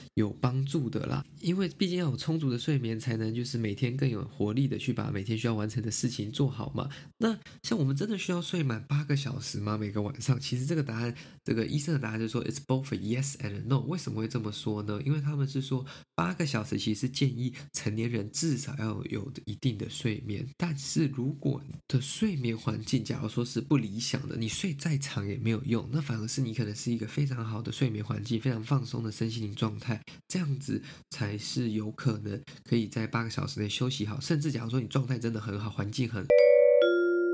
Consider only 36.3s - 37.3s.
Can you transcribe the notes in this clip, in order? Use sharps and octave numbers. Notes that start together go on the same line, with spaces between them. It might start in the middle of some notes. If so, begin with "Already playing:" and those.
Already playing: B4 D5
C#5
F4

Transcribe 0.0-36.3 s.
有帮助的啦。因为毕竟要有充足的睡眠，才能就是每天更有活力的去把每天需要完成的事情做好。嘛？那像我们真的需要睡满八个小时吗？每个晚上？其实这个答案，这个医生的答案就是说，it's both yes and no。为什么会这么说呢？因为他们是说，八个小时其实建议成年人至少要有一定的睡眠。但是如果的睡眠环境，假如说是不理想的，你睡再长也没有用，那反而是你可能是一个非常好的睡眠环境，非常放松的身心灵状态，这样子才是有可能可以在八个小时内休息好。甚至假如说你状态真的很好，环境很。